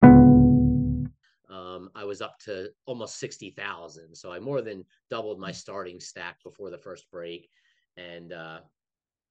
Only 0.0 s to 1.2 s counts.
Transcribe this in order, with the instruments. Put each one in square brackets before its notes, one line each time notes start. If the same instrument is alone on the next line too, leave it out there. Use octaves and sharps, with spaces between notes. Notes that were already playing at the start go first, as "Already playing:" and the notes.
[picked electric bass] D1 C#2 B3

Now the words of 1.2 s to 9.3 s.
um, I was up to almost 60,000. So I more than doubled my starting stack before the first break. And uh,